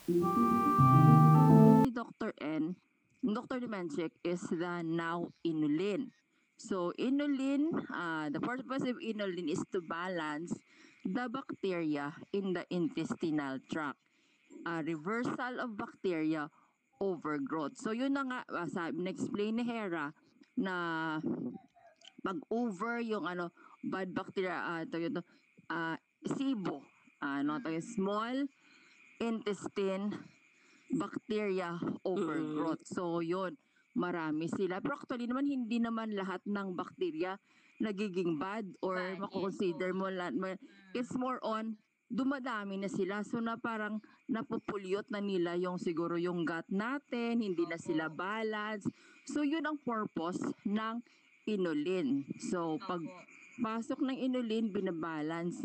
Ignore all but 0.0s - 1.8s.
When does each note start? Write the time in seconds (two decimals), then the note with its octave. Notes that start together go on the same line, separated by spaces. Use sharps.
0.08 F3
0.21 G3 G4
0.36 A#3
0.51 G3
0.65 D4
0.78 C3
0.93 D#3
1.07 A#3
1.21 D#3
1.35 C4 A4
1.50 A3
1.64 C4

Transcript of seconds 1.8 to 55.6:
ni Dr. N, Dr. Dimenchik is the now inulin. So, inulin, uh, the purpose of inulin is to balance the bacteria in the intestinal tract. A reversal of bacteria overgrowth. So, yun na nga, uh, sabi, na-explain ni Hera na pag over yung ano, bad bacteria, ah ito yun, ah SIBO, ano, ito yung small intestine bacteria overgrowth. So, yun, marami sila. Pero actually naman, hindi naman lahat ng bacteria nagiging bad or Bad, makukonsider mo lahat. Mm. It's more on, dumadami na sila. So, na parang napupulyot na nila yung siguro yung gut natin, hindi na sila balance. So, yun ang purpose ng inulin. So, pag pasok ng inulin, binabalance